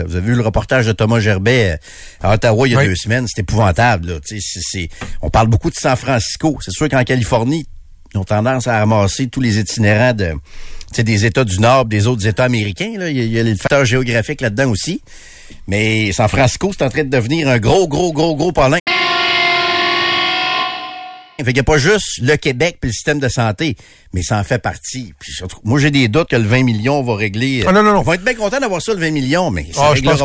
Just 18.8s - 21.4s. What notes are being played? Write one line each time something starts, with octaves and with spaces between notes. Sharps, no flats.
F4 F#4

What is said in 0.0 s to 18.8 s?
Vous avez vu le reportage de Thomas Gerbet euh, à Ottawa il y a Oui. deux semaines, c'est épouvantable là. Tu sais, c'est- c'est- on parle beaucoup de San Francisco, c'est sûr qu'en Californie ils ont tendance à ramasser tous les itinérants de tu sais, des États du Nord, des autres États américains. Là. Il, y a, il y a le facteur géographique là-dedans aussi. Mais San Francisco, c'est en train de devenir un gros, gros, gros, gros problème.